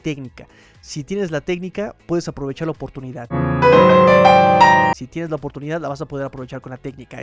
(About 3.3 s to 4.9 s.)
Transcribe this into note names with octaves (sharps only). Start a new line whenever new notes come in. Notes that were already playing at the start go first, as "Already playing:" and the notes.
Already playing: E2 C#3 F3 C#5
B4
G#2 D#3 F#3 C5
C5
D5
G5
A#5